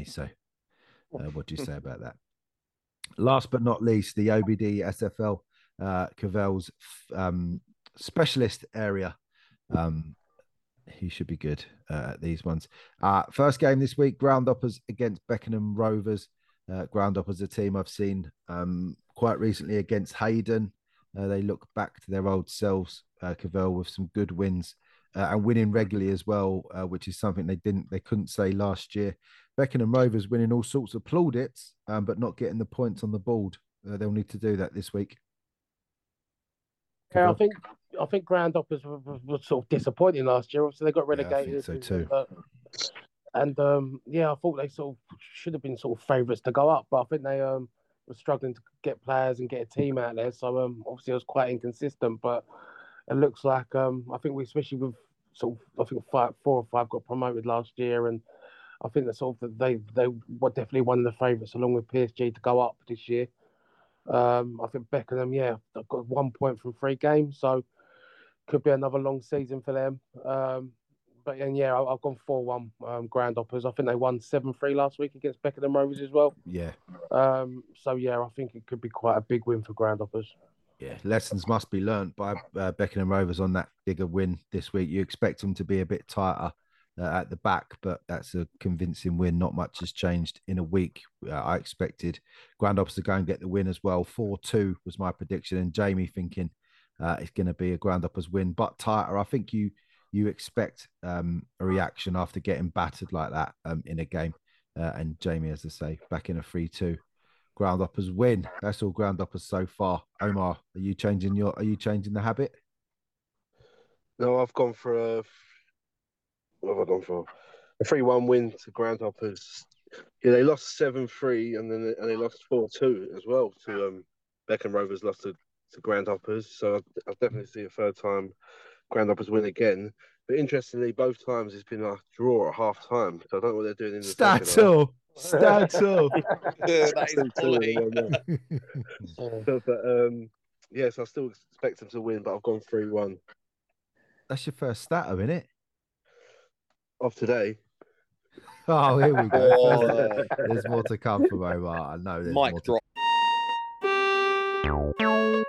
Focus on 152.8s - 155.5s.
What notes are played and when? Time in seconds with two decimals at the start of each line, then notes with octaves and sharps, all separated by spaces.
152.98 A#5
153.84 G4
154.64 D2
155.00 A3 C#5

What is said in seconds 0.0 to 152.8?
So, uh, what do you say about that? Last but not least, the OBD SFL uh, Cavell's um, specialist area. Um, he should be good uh, at these ones. Uh, first game this week, Groundhoppers against Beckenham Rovers. Uh, Groundhoppers, a team I've seen um, quite recently against Hayden. Uh, they look back to their old selves, uh, Cavell, with some good wins uh, and winning regularly as well, uh, which is something they didn't, they couldn't say last year. Beckenham Rovers winning all sorts of plaudits, um, but not getting the points on the board. Uh, they'll need to do that this week. Yeah, I think I think Groundhoppers were, were, sort of disappointing last year. Obviously, they got Yeah, I think relegated. so too. Uh, and um, yeah, I thought they sort of should have been sort of favourites to go up, but I think they um were struggling to get players and get a team out there. So um, obviously, it was quite inconsistent. But it looks like um, I think we, especially with sort of, I think five, four or five got promoted last year, and I think that sort of they they were definitely one of the favourites along with PSG to go up this year. Um, I think Beckenham, yeah, they've got one point from three games, so could be another long season for them. Um, but and yeah, I- I've gone four one um, Groundhoppers. I think they won seven three last week against Beckenham Rovers as well. Yeah, Um, so yeah, I think it could be quite a big win for Groundhoppers. Yeah. Lessons must be learnt by uh, Beckenham Rovers on that bigger win this week. You expect them to be a bit tighter uh, at the back, but that's a convincing win. Not much has changed in a week. Uh, I expected Groundhoppers to go and get the win as well. 4 2 was my prediction. And Jamie thinking uh, it's going to be a Groundhoppers win, but tighter. I think you you expect um, a reaction after getting battered like that um, in a game. Uh, and Jamie, as I say, back in a 3 2. Groundhoppers win. That's all Groundhoppers so far. Omar, are you changing your? Are you changing the habit? No, I've gone for a. What have I gone for? A three-one win to Groundhoppers. Yeah, they lost seven-three, and then and they lost four-two as well to um, Beckenham Rovers lost to, to Groundhoppers. So I, I definitely see a third time Groundhoppers win again. But interestingly, both times it's been a draw at half time. So I don't know what they're doing in the second half. Stato, Stato. Yeah, that is Still quality. and yeah. but, but um, yes, I still expect them to win, but I've gone three-one That's your first stato, isn't it? Of today. Oh, here we go. Oh. There's more to come from Omar. I know there's Mic more drop.